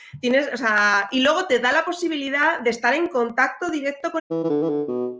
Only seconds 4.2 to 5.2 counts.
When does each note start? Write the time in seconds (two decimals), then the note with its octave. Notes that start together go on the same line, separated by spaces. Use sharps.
4.30 E3
4.44 E3
4.50 D3
4.63 E3
4.69 D3
4.88 B2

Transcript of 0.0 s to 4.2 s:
Tienes, o sea, y luego te da la posibilidad de estar en contacto directo con